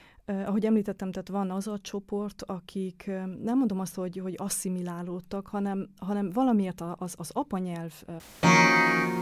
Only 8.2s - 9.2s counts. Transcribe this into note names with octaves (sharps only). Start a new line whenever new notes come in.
D#3 F3 A#3 C#4 F#4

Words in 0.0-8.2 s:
Ahogy említettem, tehát van az a csoport, akik nem mondom azt, hogy, hogy asszimilálódtak, hanem, hanem valamiért az, az apanyelv